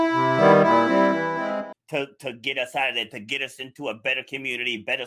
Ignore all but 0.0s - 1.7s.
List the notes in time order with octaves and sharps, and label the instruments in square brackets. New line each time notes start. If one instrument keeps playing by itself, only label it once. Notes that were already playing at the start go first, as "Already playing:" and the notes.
Already playing: [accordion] E4
C3
D#3 G3 B3
A#2 E4
G3 C4
E3
G#3 C4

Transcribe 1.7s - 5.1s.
To, to get us out of there, to get us into a better community, better